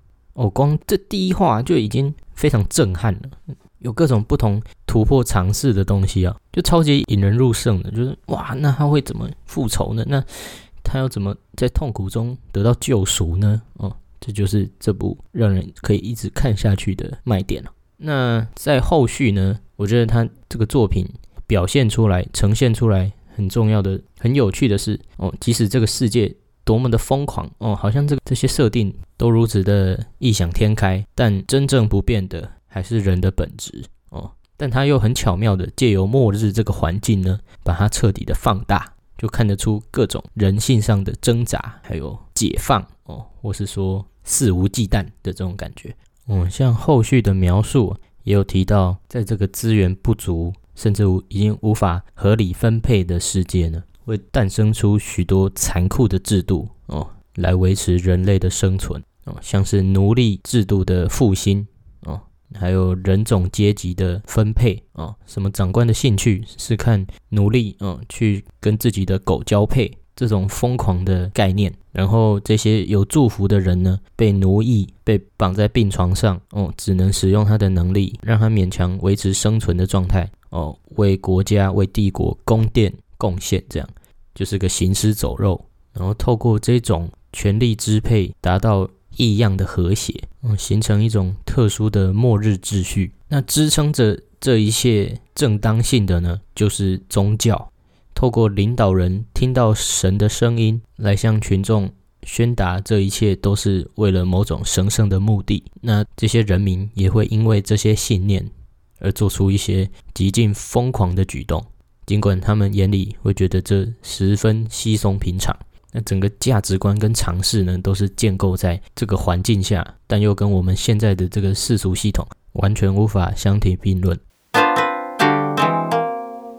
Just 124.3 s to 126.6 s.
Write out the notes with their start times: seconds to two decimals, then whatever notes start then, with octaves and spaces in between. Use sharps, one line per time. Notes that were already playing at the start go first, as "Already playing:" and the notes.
124.54 B3 D4 F4 B4 C5 F5
124.76 C4 B4
125.19 D3 G3 F#4 G4 F5 G5
125.57 E3 G#3 C4
125.91 A#3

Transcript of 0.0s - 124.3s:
哦，光这第一话就已经非常震撼了，有各种不同突破尝试的东西啊，就超级引人入胜的。就是哇，那他会怎么复仇呢？那他要怎么在痛苦中得到救赎呢？哦，这就是这部让人可以一直看下去的卖点了。那在后续呢，我觉得他这个作品表现出来、呈现出来。很重要的、很有趣的是哦，即使这个世界多么的疯狂哦，好像这个这些设定都如此的异想天开，但真正不变的还是人的本质哦。但他又很巧妙的借由末日这个环境呢，把它彻底的放大，就看得出各种人性上的挣扎，还有解放哦，或是说肆无忌惮的这种感觉。嗯，像后续的描述也有提到，在这个资源不足。甚至已经无法合理分配的世界呢，会诞生出许多残酷的制度哦，来维持人类的生存哦，像是奴隶制度的复兴哦，还有人种阶级的分配哦，什么长官的兴趣是看奴隶哦去跟自己的狗交配这种疯狂的概念，然后这些有祝福的人呢，被奴役，被绑在病床上哦，只能使用他的能力，让他勉强维持生存的状态哦，为国家为帝国供电贡献，这样就是个行尸走肉。然后透过这种权力支配，达到异样的和谐，嗯，形成一种特殊的末日秩序。那支撑着这一切正当性的呢，就是宗教。透过领导人听到神的声音，来向群众宣达这一切都是为了某种神圣的目的。那这些人民也会因为这些信念而做出一些极尽疯狂的举动，尽管他们眼里会觉得这十分稀松平常。那整个价值观跟尝试呢，都是建构在这个环境下，但又跟我们现在的这个世俗系统完全无法相提并论。